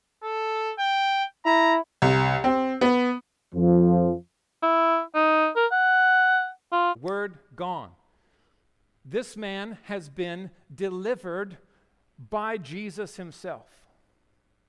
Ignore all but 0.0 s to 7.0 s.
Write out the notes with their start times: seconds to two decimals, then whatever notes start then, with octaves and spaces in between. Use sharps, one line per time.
0.23 A4
0.79 G5
1.45 E4 A#5
2.02 C2
2.44 C4
2.81 B3
3.54 F2 F3
4.62 E4
5.15 D#4
5.56 A#4
5.72 F#5
6.72 F4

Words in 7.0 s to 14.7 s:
word, gone. This man has been delivered by Jesus himself.